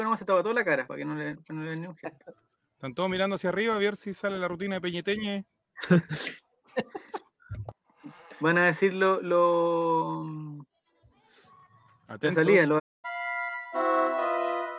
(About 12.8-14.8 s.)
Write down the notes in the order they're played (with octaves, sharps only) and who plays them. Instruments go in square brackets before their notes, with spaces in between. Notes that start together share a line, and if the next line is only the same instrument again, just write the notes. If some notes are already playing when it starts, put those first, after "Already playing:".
[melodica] F5 B5
[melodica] C4 E4 F#4 [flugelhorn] E5
[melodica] F4 B4 D#5